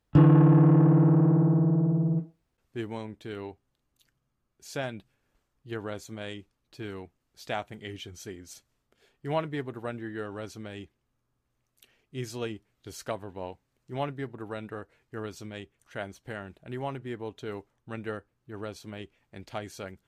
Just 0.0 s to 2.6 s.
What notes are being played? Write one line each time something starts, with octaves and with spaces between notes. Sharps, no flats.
D3 E3